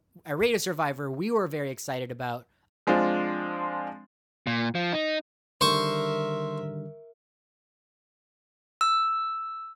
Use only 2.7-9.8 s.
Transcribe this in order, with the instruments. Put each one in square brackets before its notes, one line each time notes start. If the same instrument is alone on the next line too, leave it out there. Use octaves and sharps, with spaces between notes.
[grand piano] F3 G#3 C4 D4 F4
[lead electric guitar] A#2
F3
D#4
[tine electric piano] D3 D#3 G3 [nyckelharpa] A#4 E5 [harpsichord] C5 C#6
[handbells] E6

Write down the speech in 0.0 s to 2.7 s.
at Radio Survivor, we were very excited about